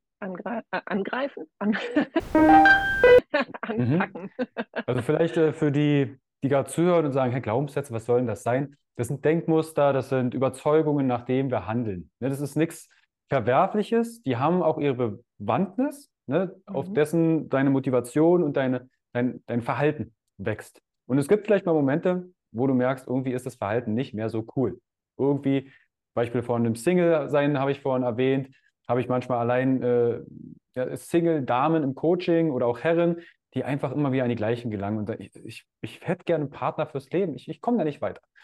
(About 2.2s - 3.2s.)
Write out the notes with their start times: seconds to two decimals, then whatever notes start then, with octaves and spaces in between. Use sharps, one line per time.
2.35 D#4
2.49 G5
2.65 G6
3.04 B4